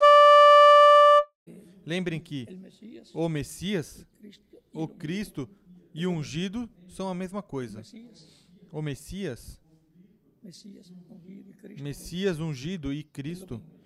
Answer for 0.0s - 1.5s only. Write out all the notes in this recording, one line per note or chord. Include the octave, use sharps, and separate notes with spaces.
D5